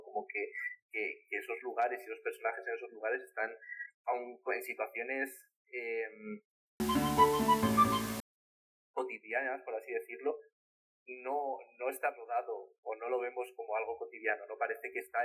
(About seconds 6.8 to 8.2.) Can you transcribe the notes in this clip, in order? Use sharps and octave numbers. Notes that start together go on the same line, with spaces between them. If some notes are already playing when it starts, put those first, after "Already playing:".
Already playing: D2
C6
D3
C6
A4 B5
C6
A3
B5
A1 C6
D6
A1
C6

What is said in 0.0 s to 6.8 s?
Como que, que, que esos lugares y los personajes en esos lugares están aún en situaciones eh,